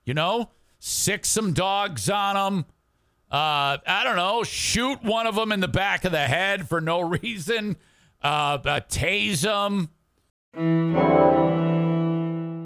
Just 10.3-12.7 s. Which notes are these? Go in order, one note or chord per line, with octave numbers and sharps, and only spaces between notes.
E3
E2 D3 F#3 G3 C4 E4
E3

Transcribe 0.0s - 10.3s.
You know, sic some dogs on them. Uh, I don't know, shoot one of them in the back of the head for no reason. Uh, uh, tase them.